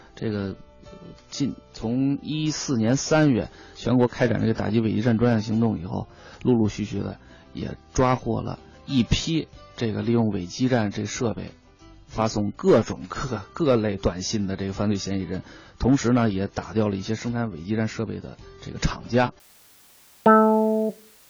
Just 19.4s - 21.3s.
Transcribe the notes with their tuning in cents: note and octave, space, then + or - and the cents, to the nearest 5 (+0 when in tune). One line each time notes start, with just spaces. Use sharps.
A3 -15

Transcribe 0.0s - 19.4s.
这个呃近从一四年三月全国开展这个打击伪基站专项行动以后，陆陆续续的也抓获了一批这个利用伪基站这设备发送各种各各类短信的这个犯罪嫌疑人，同时呢，也打掉了一些生产伪基站设备的这个厂家。